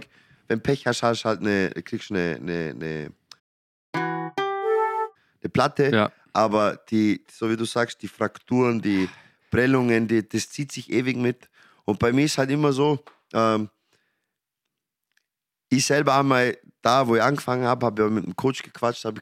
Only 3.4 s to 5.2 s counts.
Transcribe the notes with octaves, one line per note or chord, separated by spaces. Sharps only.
E3 F#4
G4
A4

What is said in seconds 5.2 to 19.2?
eine Platte. Ja. Aber die, so wie du sagst, die Frakturen, die Prellungen, die, das zieht sich ewig mit. Und bei mir ist halt immer so, ähm, ich selber einmal da, wo ich angefangen habe, habe ich mit dem Coach gequatscht, habe